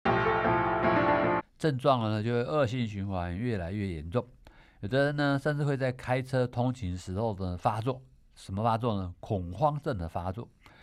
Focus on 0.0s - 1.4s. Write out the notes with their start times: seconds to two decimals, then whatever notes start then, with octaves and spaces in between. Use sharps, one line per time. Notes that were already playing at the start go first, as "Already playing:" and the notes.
0.05 B1 A2 F3 G4
0.25 A4
0.44 B1 A2 F3 E4
0.83 B1 A2 F3 E4
0.96 D4
1.08 D4
1.23 A2 F3